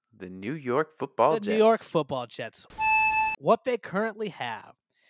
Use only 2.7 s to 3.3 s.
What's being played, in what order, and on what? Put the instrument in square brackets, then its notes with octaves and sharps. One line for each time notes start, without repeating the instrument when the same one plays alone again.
[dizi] A5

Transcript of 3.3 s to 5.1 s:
What they currently have,